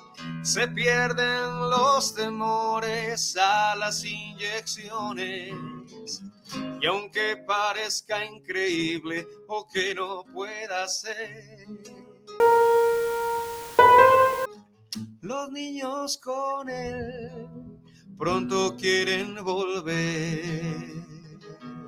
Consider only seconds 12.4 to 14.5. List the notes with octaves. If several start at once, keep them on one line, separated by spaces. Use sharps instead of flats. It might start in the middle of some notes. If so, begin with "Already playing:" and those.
Already playing: A#4
B4
C5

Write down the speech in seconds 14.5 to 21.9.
los niños con él pronto quieren volver.